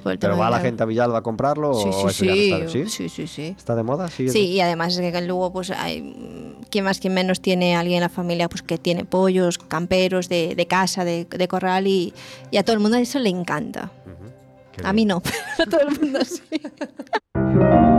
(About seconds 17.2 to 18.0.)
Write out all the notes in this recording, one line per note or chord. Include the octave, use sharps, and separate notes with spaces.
C2
C3 F#3
D#5
D#2 F5